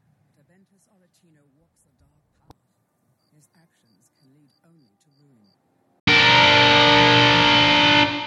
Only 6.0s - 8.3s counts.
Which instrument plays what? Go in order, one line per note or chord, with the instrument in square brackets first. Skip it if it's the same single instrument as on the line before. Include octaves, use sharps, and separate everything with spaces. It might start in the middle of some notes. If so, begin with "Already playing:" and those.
[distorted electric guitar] D4 A#4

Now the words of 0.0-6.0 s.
But Aventus Aretino walks a dark path. His actions can lead only to ruin.